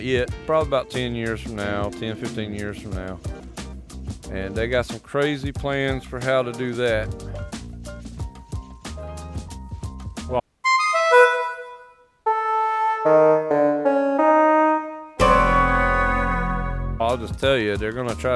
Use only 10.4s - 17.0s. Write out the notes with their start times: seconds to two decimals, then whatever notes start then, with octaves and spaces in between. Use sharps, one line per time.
10.65 C6
10.79 D#6
10.94 E5
11.12 B4
12.26 A4
13.05 D#3
13.50 D3
13.85 C#4
14.19 D#4
15.20 F1 B3 C4 C#5 D5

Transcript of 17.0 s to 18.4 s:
I'll just tell you, they're going to try